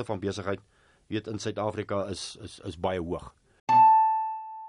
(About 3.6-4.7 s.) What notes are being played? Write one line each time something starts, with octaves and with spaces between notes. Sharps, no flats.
A5